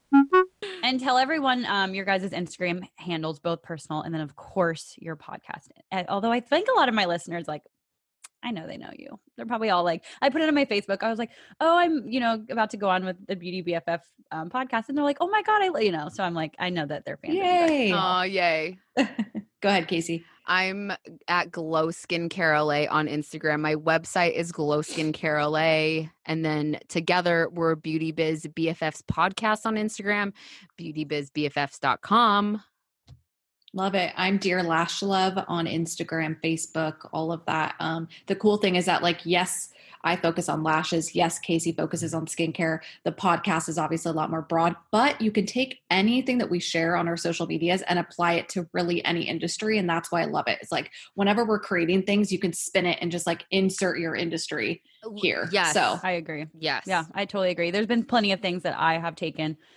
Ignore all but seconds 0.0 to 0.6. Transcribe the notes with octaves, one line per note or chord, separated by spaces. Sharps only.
C#4
F#4